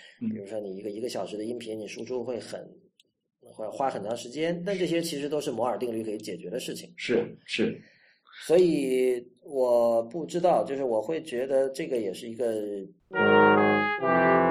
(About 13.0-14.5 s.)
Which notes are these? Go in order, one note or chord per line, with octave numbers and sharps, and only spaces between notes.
G#2 D#3 F#3 A#4
G#4
F2 C3 E3 G4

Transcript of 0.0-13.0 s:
比如说你一个一个小时的音频，你输出会很会花很长时间，但这些其实都是摩尔定律可以解决的事情。是是。所以我不知道，就是我会觉得这个也是一个。